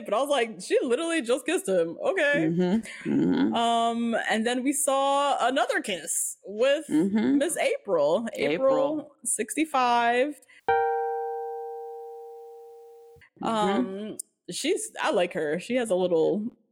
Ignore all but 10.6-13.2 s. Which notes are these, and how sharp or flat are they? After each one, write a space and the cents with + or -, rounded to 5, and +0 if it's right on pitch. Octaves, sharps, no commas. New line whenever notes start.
A#4 +0 G5 +0